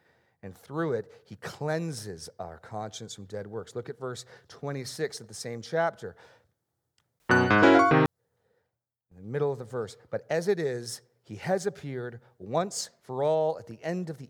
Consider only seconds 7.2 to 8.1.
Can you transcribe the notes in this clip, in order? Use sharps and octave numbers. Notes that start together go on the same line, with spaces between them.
F#2 B2 F#6
G#2
C#4 E4 F#4 A#4
F5 C#6
C3 D#3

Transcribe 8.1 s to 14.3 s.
in the middle of the verse. But as it is, he has appeared once for all at the end of the